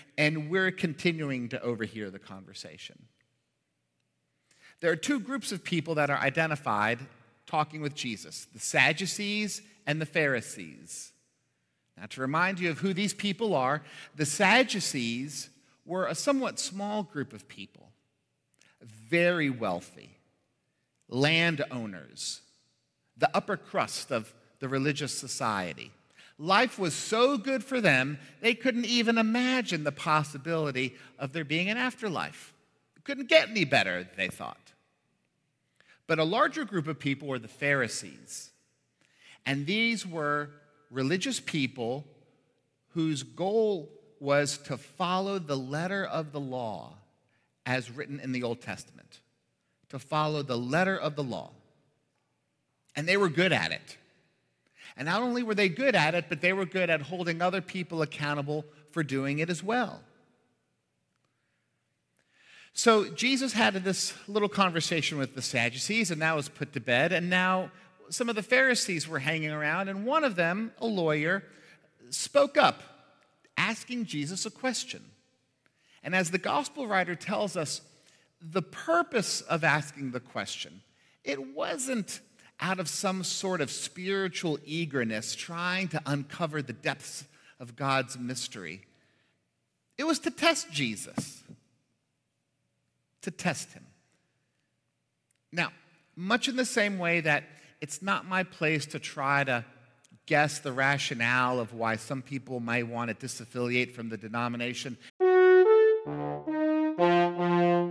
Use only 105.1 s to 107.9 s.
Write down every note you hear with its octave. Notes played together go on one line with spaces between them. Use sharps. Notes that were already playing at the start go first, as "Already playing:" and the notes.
F#4
A4
D2
D#4
F3
F3